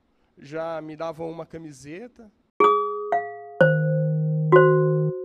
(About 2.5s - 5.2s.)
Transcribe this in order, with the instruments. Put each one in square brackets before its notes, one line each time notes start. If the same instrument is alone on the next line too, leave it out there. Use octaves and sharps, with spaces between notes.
[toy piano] G#4 D#6
F5
[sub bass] D#3 [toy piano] C5
[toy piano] F#4 C5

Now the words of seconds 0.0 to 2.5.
já me davam uma camiseta,